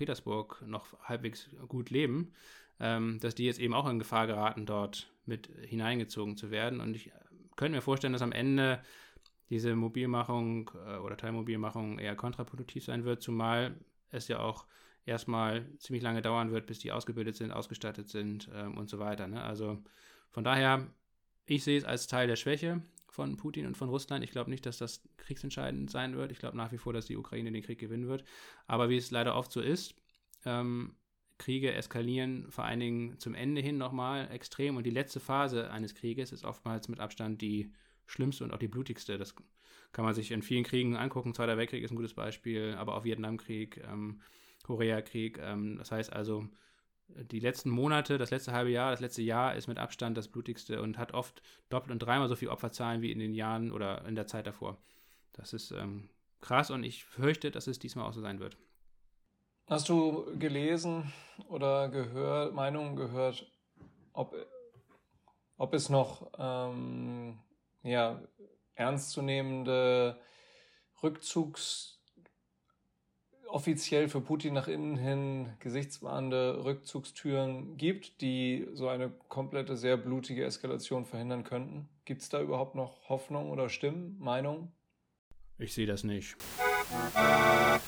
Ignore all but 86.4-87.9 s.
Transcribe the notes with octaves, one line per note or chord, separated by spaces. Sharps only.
G#4 B4 F#5
A#2 E3 B3
D2 A#2 A3 E5 F#5 D6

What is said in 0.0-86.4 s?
Petersburg noch halbwegs gut leben, ähm, dass die jetzt eben auch in Gefahr geraten, dort mit hineingezogen zu werden. Und ich äh, könnte mir vorstellen, dass am Ende diese Mobilmachung äh, oder Teilmobilmachung eher kontraproduktiv sein wird, zumal es ja auch erstmal ziemlich lange dauern wird, bis die ausgebildet sind, ausgestattet sind ähm, und so weiter. Ne? Also von daher, ich sehe es als Teil der Schwäche von Putin und von Russland. Ich glaube nicht, dass das kriegsentscheidend sein wird. Ich glaube nach wie vor, dass die Ukraine den Krieg gewinnen wird. Aber wie es leider oft so ist, ähm, Kriege eskalieren vor allen Dingen zum Ende hin nochmal extrem und die letzte Phase eines Krieges ist oftmals mit Abstand die schlimmste und auch die blutigste. Das kann man sich in vielen Kriegen angucken. Zweiter Weltkrieg ist ein gutes Beispiel, aber auch Vietnamkrieg, ähm, Koreakrieg. Ähm, das heißt also, die letzten Monate, das letzte halbe Jahr, das letzte Jahr ist mit Abstand das blutigste und hat oft doppelt und dreimal so viel Opferzahlen wie in den Jahren oder in der Zeit davor. Das ist ähm, krass und ich fürchte, dass es diesmal auch so sein wird. Hast du gelesen oder gehört, Meinungen gehört, ob, ob es noch ähm, ja, ernstzunehmende Rückzugs- offiziell für Putin nach innen hin gesichtswahrende Rückzugstüren gibt, die so eine komplette, sehr blutige Eskalation verhindern könnten? Gibt es da überhaupt noch Hoffnung oder Stimmen, Meinungen? Ich sehe das nicht.